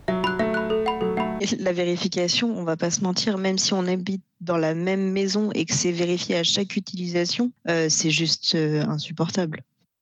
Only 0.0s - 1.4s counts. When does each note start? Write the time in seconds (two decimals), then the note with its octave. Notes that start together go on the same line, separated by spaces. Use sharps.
0.08 F#3 E5
0.24 F#3 B5 F#6
0.39 A3 E5
0.54 B5 F#6
0.70 A4
0.86 F#5 B5
1.01 F#3 A4
1.17 A3 F#5 B5